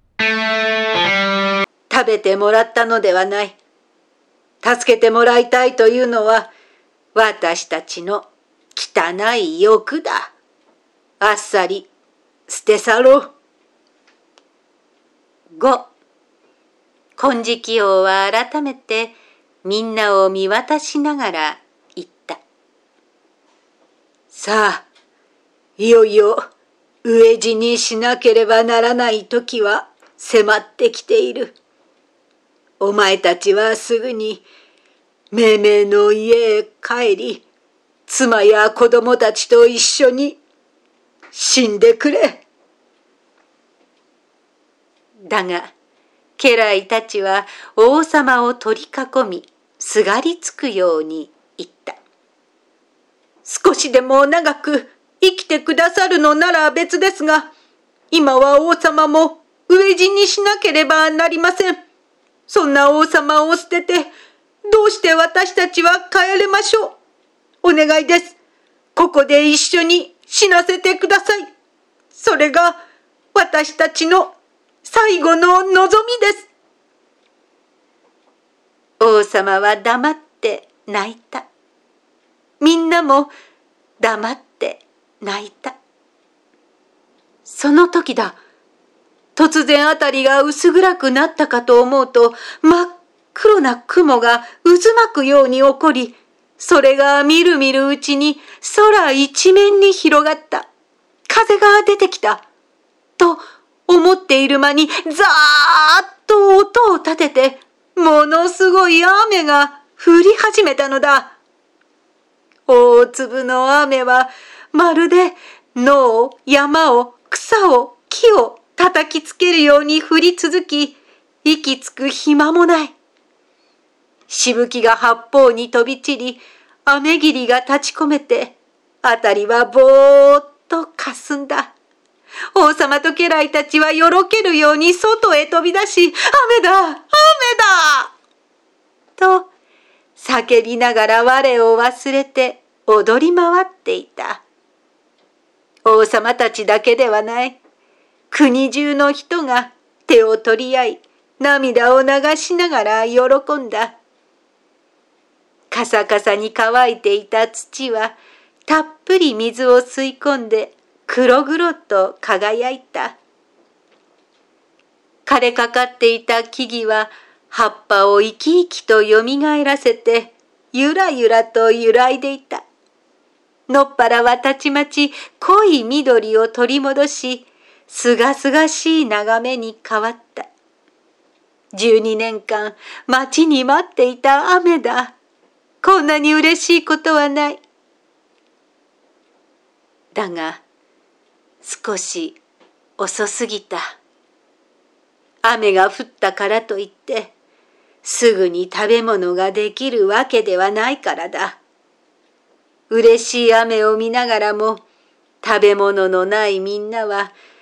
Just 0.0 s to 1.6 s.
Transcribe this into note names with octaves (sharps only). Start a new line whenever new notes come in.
A3
F3
G3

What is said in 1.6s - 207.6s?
食べてもらったのではない。助けてもらいたいというのは私たちの汚い欲だ。あっさり捨て去ろう。5金色王は改めてみんなを見渡しながら言った。さあ、いよいよ飢え死にしなければならない時は迫ってきている。お前たちはすぐに命名の家へ帰り、妻や子供たちと一緒に死んでくれ。だが、家来たちは王様を取り囲み、すがりつくように言った。少しでも長く生きてくださるのなら別ですが、今は王様も飢え死にしなければなりません。そんな王様を捨てて、どうして私たちは帰れましょう。お願いです。ここで一緒に死なせてください。それが私たちの最後の望みです。王様は黙って泣いた。みんなも黙って泣いた。その時だ。突然あたりが薄暗くなったかと思うと真っ黒な雲が渦巻くように起こり、それがみるみるうちに空一面に広がった。風が出てきた。と思っている間にザーッと音を立てて、ものすごい雨が降り始めたのだ。大粒の雨はまるで野を、山を、草を、木を叩きつけるように降り続き、息つく暇もない。しぶきが八方に飛び散り、雨霧が立ち込めて、あたりはぼーっと霞んだ。王様と家来たちはよろけるように外へ飛び出し、雨だ雨だと叫びながら我を忘れて踊り回っていた。王様たちだけではない。国中の人が手を取り合い、涙を流しながら喜んだ。カサカサに乾いていた土はたっぷり水を吸い込んで黒々と輝いた。枯れかかっていた木々は葉っぱを生き生きとよみがえらせてゆらゆらと揺らいでいた。のっぱらはたちまち濃い緑を取り戻し、すがすがしい眺めに変わった。十二年間待ちに待っていた雨だ。こんなに嬉しいことはない。だが、少し遅すぎた。雨が降ったからといって、すぐに食べ物ができるわけではないからだ。嬉しい雨を見ながらも、食べ物のないみんなは、